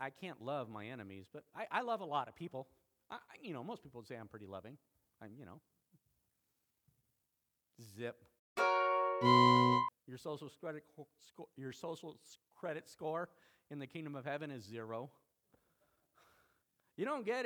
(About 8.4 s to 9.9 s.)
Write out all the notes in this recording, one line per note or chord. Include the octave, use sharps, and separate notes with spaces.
F#4 A#4 C#5
B2 B5 C6